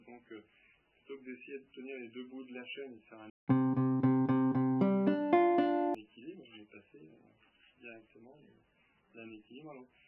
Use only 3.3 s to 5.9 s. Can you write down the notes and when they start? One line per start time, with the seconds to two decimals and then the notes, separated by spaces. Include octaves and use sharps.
3.50 C3
3.77 C3
4.03 C3
4.29 C3
4.55 C3
4.81 G3
5.07 D4
5.33 F4
5.58 D4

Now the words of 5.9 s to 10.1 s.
équilibre, on est passé euh, directement d'un équilibre à l'autre.